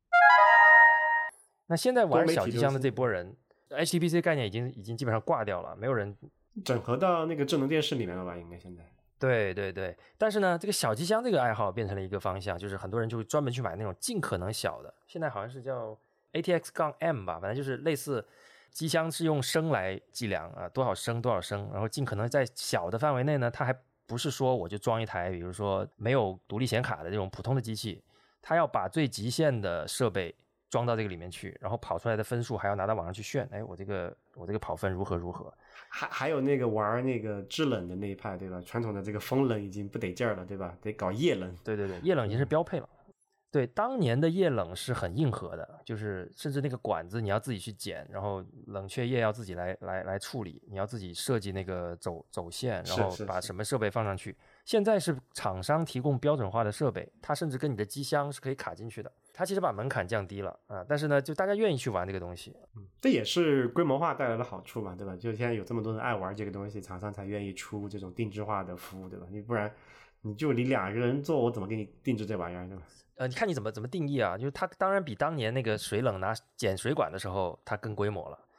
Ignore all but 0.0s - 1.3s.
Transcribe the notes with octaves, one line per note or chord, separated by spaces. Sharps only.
F5
G#5
B5
D#5
A#5